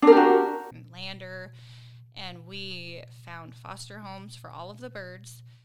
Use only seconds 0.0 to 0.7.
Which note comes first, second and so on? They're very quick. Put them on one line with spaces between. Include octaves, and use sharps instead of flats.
D4 A#4 G4 F#4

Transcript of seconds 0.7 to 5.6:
and Lander. And we found foster homes for all of the birds.